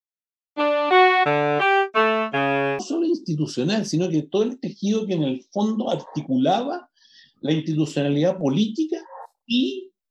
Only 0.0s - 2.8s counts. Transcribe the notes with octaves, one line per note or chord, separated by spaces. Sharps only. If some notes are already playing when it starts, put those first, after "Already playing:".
D4
F#4
D3
G4
A3
C#3